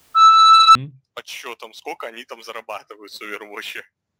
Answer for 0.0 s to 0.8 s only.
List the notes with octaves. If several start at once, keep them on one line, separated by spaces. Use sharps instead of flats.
E6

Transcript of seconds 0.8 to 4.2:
подсчетом, сколько они там зарабатывают в Overwatch,